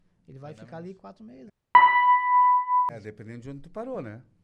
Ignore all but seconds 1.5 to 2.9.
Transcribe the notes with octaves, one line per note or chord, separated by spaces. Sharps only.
B5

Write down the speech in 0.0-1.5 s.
ele vai, Vai ficar ali quatro meses.